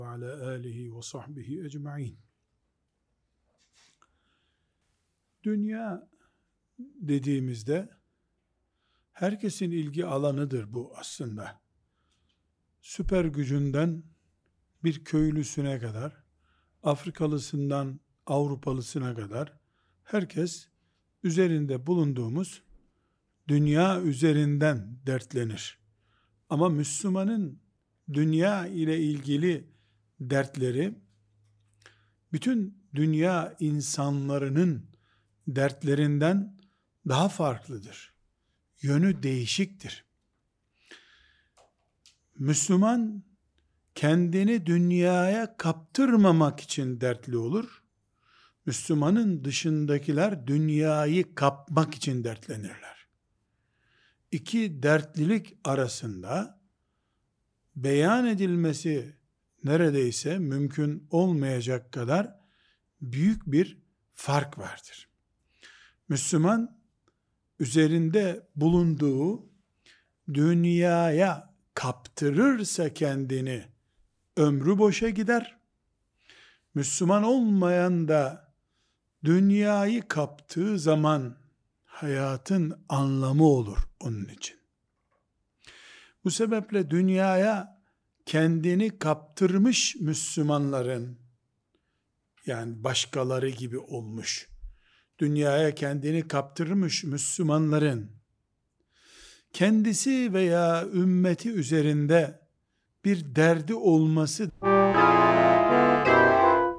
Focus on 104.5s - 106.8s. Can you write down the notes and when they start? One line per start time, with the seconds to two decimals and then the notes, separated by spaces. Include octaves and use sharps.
104.64 A#2 G3 G4
104.94 F2 E4 F4 G#4
105.32 G#3
105.69 D3 B3
106.05 F#2 B2 E4 G4 C5
106.41 F4 B4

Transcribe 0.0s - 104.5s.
ve ala alihi ve sahbihi ecma'in. Dünya dediğimizde herkesin ilgi alanıdır bu aslında. Süper gücünden bir köylüsüne kadar, Afrikalısından Avrupalısına kadar herkes üzerinde bulunduğumuz dünya üzerinden dertlenir. Ama Müslümanın dünya ile ilgili dertleri bütün dünya insanlarının dertlerinden daha farklıdır. Yönü değişiktir. Müslüman kendini dünyaya kaptırmamak için dertli olur. Müslümanın dışındakiler dünyayı kapmak için dertlenirler iki dertlilik arasında beyan edilmesi neredeyse mümkün olmayacak kadar büyük bir fark vardır. Müslüman üzerinde bulunduğu dünyaya kaptırırsa kendini ömrü boşa gider. Müslüman olmayan da dünyayı kaptığı zaman hayatın anlamı olur onun için. Bu sebeple dünyaya kendini kaptırmış Müslümanların yani başkaları gibi olmuş dünyaya kendini kaptırmış Müslümanların kendisi veya ümmeti üzerinde bir derdi olması